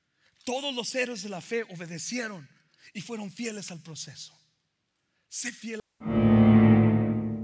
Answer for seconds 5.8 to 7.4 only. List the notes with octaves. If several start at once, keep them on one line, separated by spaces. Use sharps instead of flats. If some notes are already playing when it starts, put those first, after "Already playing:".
A1 D2 A#2 D#3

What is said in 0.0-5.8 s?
Todos los héroes de la fe obedecieron y fueron fieles al proceso. Sé fiel